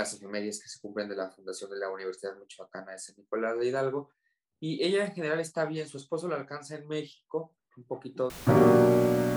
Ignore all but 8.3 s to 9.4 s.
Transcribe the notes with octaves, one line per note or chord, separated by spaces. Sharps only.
B2 F#3 A#3 D4 G4